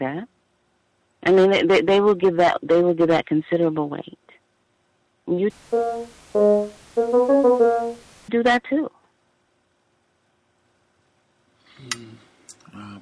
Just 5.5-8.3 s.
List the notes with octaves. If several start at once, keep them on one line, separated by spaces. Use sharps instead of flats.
A#3
G#3
A#3
B3
C#4
B3
A#3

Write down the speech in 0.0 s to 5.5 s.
that. I mean they they, will give that they will give that considerable weight. You